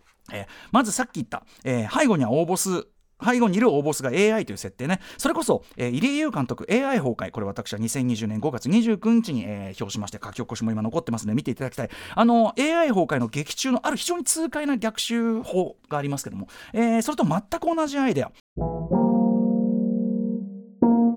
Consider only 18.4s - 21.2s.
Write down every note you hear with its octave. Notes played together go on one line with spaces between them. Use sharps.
A#1 E3
F3 G3 A#3
A#3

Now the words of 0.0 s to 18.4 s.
えー、まずさっき言った、えー、背後には応募数 背後にいる大ボスが AI という設定ね。それこそ、えー、入江優監督 AI 崩壊。これ私は2020年5月29日に、えー、表しまして書き起こしも今残ってますので見ていただきたい。あの、AI 崩壊の劇中のある非常に痛快な逆襲法がありますけども、えー、それと全く同じアイデア。